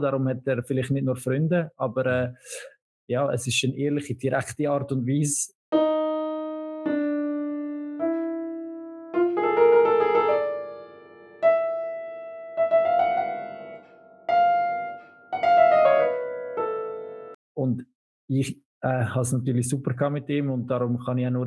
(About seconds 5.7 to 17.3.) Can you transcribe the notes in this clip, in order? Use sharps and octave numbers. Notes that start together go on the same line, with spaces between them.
D#4
D4
E4
F4
G#4
A4
A#4
A#4
A4
G#4
A4
D5
E5
E5
E5
F5
F#5
F#5
F5
F#5
F5
E5
D#5
C#5
B4
A4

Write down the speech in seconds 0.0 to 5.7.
Darum hat er vielleicht nicht nur Freunde, aber äh, ja, es ist eine ehrliche, direkte Art und Weise.